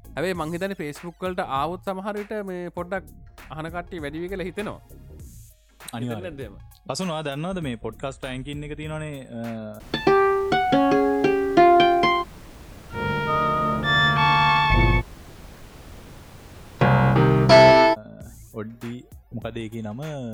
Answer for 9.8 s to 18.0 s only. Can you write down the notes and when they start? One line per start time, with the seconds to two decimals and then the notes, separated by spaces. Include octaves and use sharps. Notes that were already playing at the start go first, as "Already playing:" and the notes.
9.94 A5
10.07 G4
10.52 F#5
10.72 C#4
10.91 G#4
11.24 G4
11.57 F4
11.80 G5
12.03 C6
12.93 G#1 D2 G2 A#4
13.28 F1 D2 D3 D#5
13.84 A#3 A6
14.18 A5 C#6
14.70 G1 E2 A#2 F3 C#7
16.81 F#1 C2
17.16 C3 D#3
17.49 C3 E4 A4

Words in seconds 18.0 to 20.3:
ඔඩ්ඩි මොකදේකි නම?